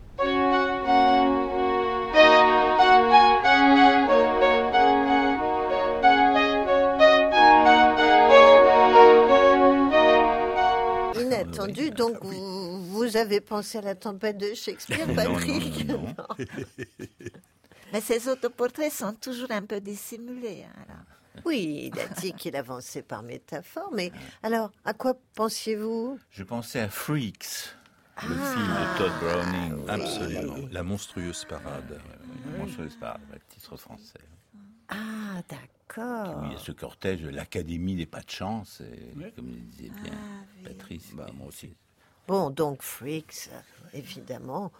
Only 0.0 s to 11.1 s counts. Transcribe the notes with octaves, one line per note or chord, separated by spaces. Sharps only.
C#4 F#4 C#5
F#5
A#3 C#4 F#4 F#5
A#3 F#4
A#3 D#4 F#4 D#5
A#3 F#4 F#5
G#5
C#4 G#4 F#5
F#5
A#3 D#4 F#4 C#5
C#5
A#3 C#4 G#4 F#5
F#5
A#3 D#4 F#4
C#5
C#4 G#4 F#5
D#5
C#4 F#4 C#5
D#5
A#3 D#4 F#4 G#5
F#5
A#3 D#4 G#4 F#5
C#5
A#3 D#4 F#4
A#4
C#4 F#4 C#5
A#3 D#4 F#4 D#5
A#3 F#4 F#5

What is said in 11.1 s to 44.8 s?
inattendu. Oui. Donc, vous, vous avez pensé à la tempête de Shakespeare, Non, Patrick non, non, Mais ces autoportraits sont toujours un peu dissimulés. hein, alors. Oui, il a dit qu'il avançait par métaphore, mais alors, à quoi pensiez-vous? Je pensais à Freaks, le Ah. film de Todd Browning. Absolument. La monstrueuse parade. La monstrueuse parade, le titre français. Ah, d'accord. Oui, il y a ce cortège de l'Académie des pas de chance, et, comme le disait bien Patrice. Bah, moi aussi. Bon, donc Freaks, évidemment.